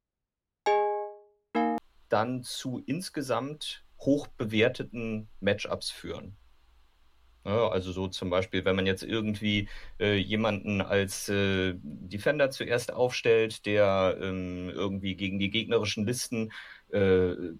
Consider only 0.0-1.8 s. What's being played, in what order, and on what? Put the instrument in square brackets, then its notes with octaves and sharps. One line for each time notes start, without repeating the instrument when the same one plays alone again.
[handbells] G#4 D#5 G#5
A#3 D#4 A#4 F5 G#5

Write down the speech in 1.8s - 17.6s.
dann zu insgesamt hoch bewerteten Matchups führen. Also so zum Beispiel, wenn man jetzt irgendwie äh, jemanden als äh, Defender zuerst aufstellt, der ähm, irgendwie gegen die gegnerischen Listen äh,